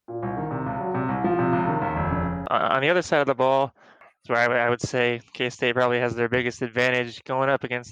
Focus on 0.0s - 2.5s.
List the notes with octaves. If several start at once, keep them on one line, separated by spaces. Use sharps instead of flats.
A#2
C2
D#3
C3
C#2
F#3
C3
C2
F3
C3
C#2
D#3
D#2
F1
C#3